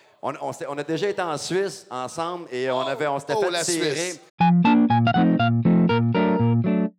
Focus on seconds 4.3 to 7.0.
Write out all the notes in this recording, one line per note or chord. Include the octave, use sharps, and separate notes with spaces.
F3 G#5
A#3 D4 A5
A#2 G#5
F5
F3 A3 C4 D#4 F#5
A#2 F5
F3 A3 C4 D#4
A#2 A#4
F#3 A3 D4 A#4
A#2
F#3 A3 D4